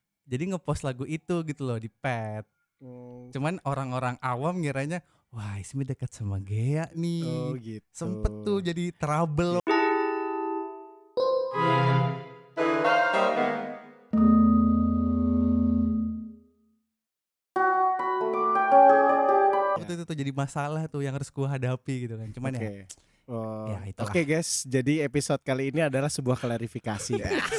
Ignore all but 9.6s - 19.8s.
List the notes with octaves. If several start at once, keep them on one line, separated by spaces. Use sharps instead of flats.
E4 G4 G#4 A5
B4 C5
C3 E3 G#4 F5 B5
D3 E3 D#4 E4 G#4 B4
D#4 C5 C#5 F5
G3 A#3 D#4 C5 C#5 E5
D#3 G#3 A#3 B3
E2 A3 D#6
F#4
B5
A3
D6
G5
C#4
G#4
D5
G4
B5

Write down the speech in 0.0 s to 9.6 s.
jadi ngepost lagu itu gitu loh di pet. Hmm. Cuman orang-orang awam ngiranya wah Ismi dekat sama Gea nih. Oh gitu. Sempet tuh jadi trouble Iya.